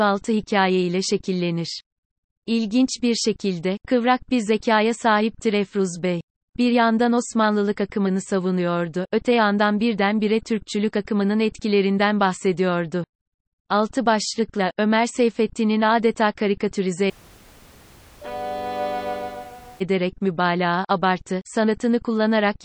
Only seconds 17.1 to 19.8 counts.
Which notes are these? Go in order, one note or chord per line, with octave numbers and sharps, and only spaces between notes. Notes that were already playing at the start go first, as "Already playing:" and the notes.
G2 B3 G#4 D5 F#5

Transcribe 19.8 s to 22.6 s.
ederek mübalağa, abartı, sanatını kullanarak